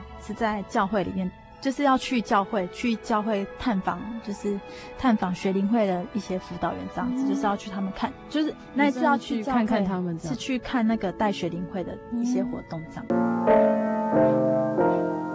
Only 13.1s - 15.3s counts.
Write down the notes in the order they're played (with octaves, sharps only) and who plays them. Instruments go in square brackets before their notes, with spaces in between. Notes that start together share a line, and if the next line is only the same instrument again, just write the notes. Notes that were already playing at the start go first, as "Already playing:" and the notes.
Already playing: [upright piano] A#2 F3 A#3 C#4 A4
A3 C#4 A4 D#5
C3 D#3 A3 C4
F3 C4 D#4 A#4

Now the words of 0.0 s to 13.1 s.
是在教会里面。就是要去教会，去教会探访，就是探访学龄会的一些辅导员这样子，嗯、就是要去他们看，就是那一次要去看看他们，是去看那个带学龄会的一些活动这样。